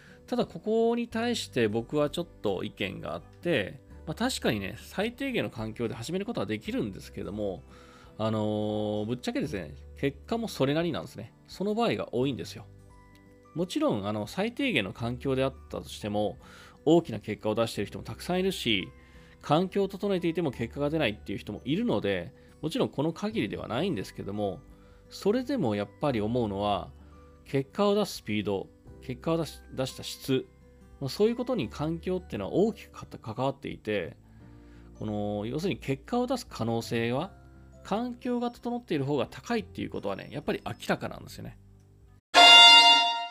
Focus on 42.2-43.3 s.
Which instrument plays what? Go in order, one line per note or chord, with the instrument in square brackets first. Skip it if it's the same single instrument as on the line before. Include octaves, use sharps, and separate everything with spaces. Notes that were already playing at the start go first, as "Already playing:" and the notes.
[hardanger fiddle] F5 A#5